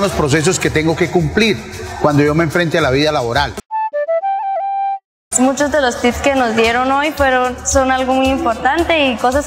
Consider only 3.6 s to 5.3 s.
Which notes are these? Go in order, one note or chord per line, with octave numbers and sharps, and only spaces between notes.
A5
D5
E5
G5
A5
G5
E5
G5